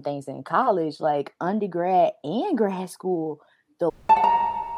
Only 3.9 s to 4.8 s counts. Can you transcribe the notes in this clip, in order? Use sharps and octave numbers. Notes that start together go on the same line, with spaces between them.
A5
F#5
A#5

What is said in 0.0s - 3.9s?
things in college, like undergrad and grad school, the